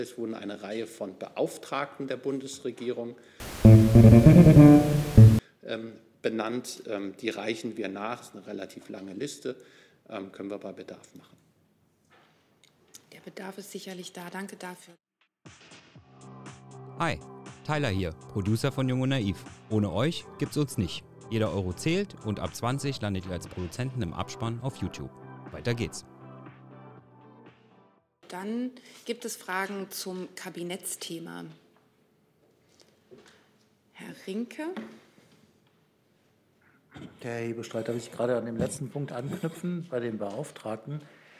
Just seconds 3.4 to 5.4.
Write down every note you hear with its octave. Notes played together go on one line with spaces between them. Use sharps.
A2
A#2
A2
A#2
D#3
F3
D#3
D3
A2